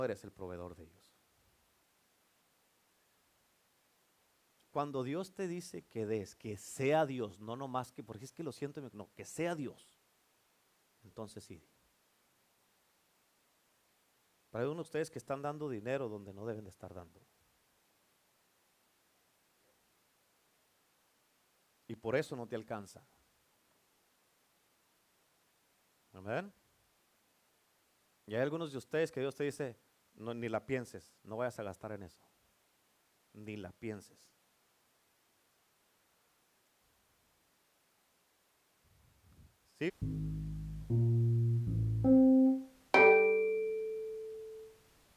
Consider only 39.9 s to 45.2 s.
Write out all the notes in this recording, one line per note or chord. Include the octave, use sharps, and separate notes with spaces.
G#1
A#2
A1
C4
G3 A4 D7